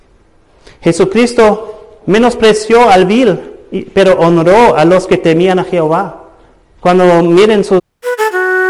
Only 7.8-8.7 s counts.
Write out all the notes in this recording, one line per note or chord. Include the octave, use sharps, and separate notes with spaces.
B4
A4
F#4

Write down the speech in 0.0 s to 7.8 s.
Jesucristo menospreció al vil, pero honró a los que temían a Jehová. Cuando miren